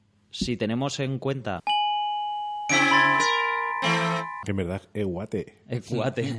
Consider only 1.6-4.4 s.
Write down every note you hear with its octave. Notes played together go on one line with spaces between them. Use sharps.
G#5 F#7
C#3 C4 E4 B6 D7
B5 C6 A6
A#4
E3 A3 C4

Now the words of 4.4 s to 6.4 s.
Que en verdad es guate. El guate.